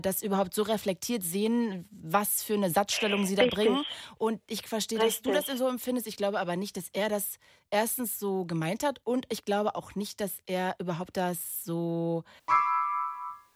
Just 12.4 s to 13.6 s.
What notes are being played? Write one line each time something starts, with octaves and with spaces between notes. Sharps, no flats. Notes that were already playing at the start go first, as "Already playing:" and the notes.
B5 C#6 D6 E6 G#6 C7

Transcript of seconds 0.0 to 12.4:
das überhaupt so reflektiert sehen, was für eine Satzstellung sie da Richtig. bringen. Und ich verstehe, dass du das Richtig. so empfindest. Ich glaube aber nicht, dass er das erstens so gemeint hat und ich glaube auch nicht, dass er überhaupt das so